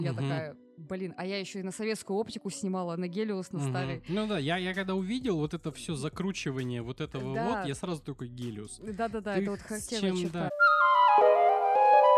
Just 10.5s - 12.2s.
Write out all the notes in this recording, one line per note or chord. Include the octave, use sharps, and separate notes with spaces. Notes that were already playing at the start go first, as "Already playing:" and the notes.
Already playing: D5
F6
D#6
C6
B5
G#5
G#4
B4 D#5
F5
G5
G5
C5 G#5
D5
B5